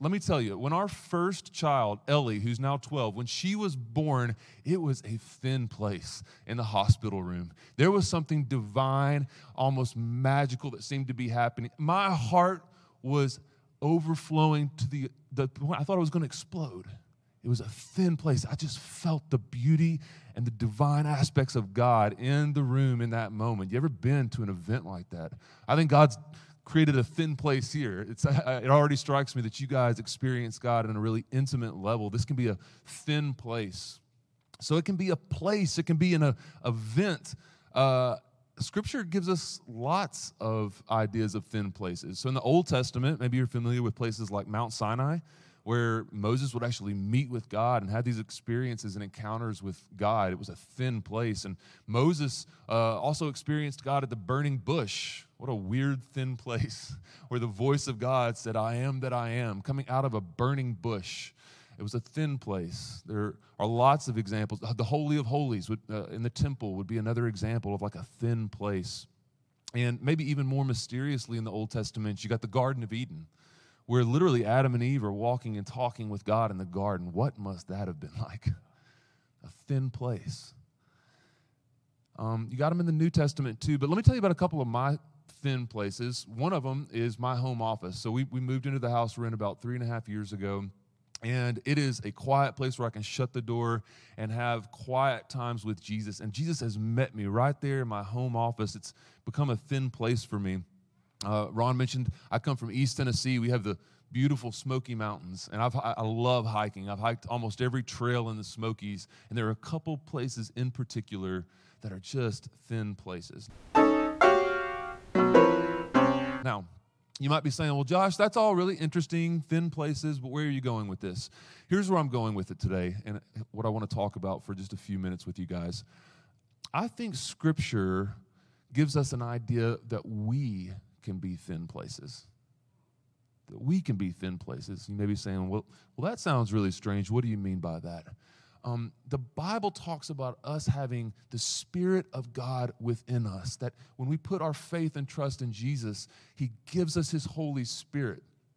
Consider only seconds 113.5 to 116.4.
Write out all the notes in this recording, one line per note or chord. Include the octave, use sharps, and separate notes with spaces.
C#4 D#4 A4 D#5 A5
F#4 G4 C#5 F5
B2 F#3
E3 F3 C4 A#4 B4 C#5
C3 C4 C#4